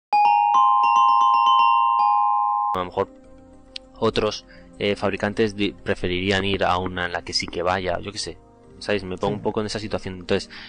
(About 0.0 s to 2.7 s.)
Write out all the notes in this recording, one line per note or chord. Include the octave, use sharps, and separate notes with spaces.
G#5
A#5
C6
A#5
C6
A#5
C6
A#5
C6
A#5
G#5